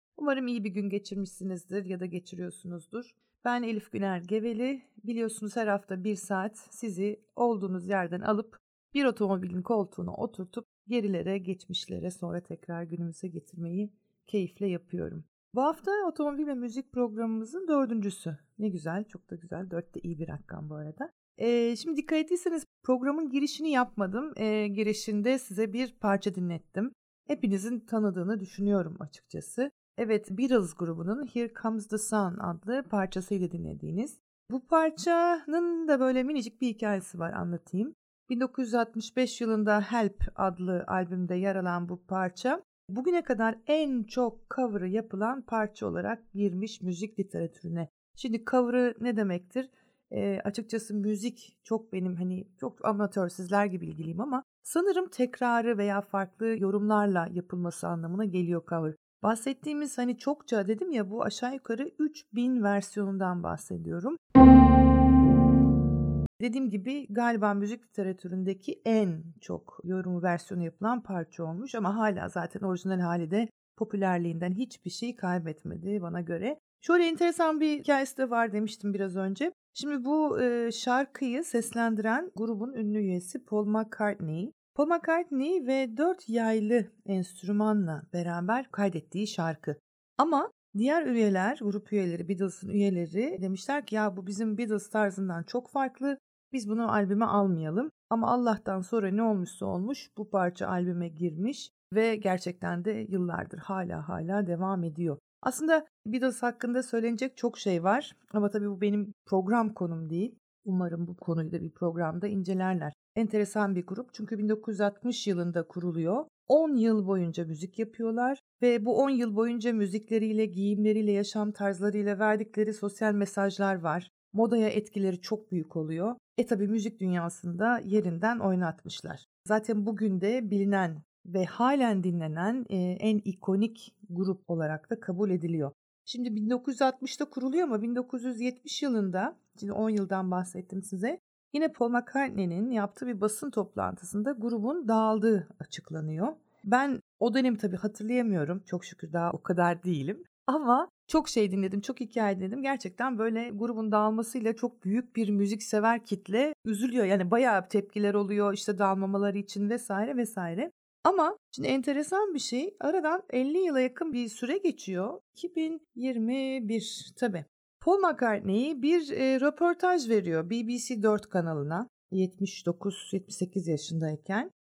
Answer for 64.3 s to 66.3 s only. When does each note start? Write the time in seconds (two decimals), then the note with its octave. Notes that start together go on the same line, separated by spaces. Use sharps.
64.35 D2 D3 F3 A#3 C4
65.23 D2 D3 F3 A#3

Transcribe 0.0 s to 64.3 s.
Umarım iyi bir gün geçirmişsinizdir ya da geçiriyorsunuzdur. Ben Elif Güner Geveli. Biliyorsunuz her hafta bir saat sizi olduğunuz yerden alıp bir otomobilin koltuğuna oturtup gerilere, geçmişlere sonra tekrar günümüze getirmeyi keyifle yapıyorum. Bu hafta otomobil ve müzik programımızın dördüncüsü. Ne güzel, çok da güzel. Dört de iyi bir rakam bu arada. Ee, şimdi dikkat ettiyseniz programın girişini yapmadım. Ee, girişinde size bir parça dinlettim. Hepinizin tanıdığını düşünüyorum açıkçası. Evet Beatles grubunun Here Comes the Sun adlı parçasıyla dinlediğiniz. Bu parçanın da böyle minicik bir hikayesi var anlatayım. 1965 yılında Help adlı albümde yer alan bu parça bugüne kadar en çok cover'ı yapılan parça olarak girmiş müzik literatürüne. Şimdi cover'ı ne demektir? E, açıkçası müzik çok benim hani çok amatör sizler gibi ilgiliyim ama sanırım tekrarı veya farklı yorumlarla yapılması anlamına geliyor cover. Bahsettiğimiz hani çokça dedim ya bu aşağı yukarı 3000 versiyonundan bahsediyorum.